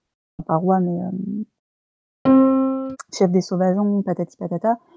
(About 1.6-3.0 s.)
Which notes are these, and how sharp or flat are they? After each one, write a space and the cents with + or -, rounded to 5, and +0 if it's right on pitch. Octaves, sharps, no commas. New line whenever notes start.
C4 +25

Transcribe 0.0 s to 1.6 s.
pas roi mais euh,